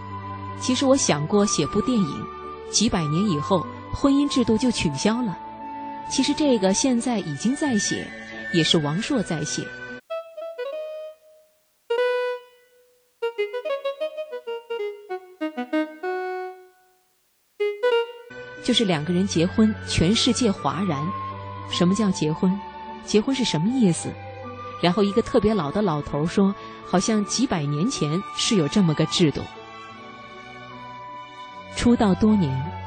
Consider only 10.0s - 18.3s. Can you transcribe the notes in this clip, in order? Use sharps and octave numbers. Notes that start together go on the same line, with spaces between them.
E5
D#5
E5
B4
C#5
D#5
A#4
B4
A#4
G#4
B4
D#5
C#5
C#5
D#5
D#5
B4
A#4
A#4
G#4
F#4
D#4
B3
D#4
F#4
G#4
B4
A#4